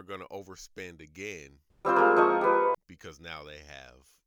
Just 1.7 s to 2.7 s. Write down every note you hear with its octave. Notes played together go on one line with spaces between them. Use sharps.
G3 C4 F4 C5
G#3 A#3
F3 D#5 C#6
G4 B4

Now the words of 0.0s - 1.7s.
gonna overspend again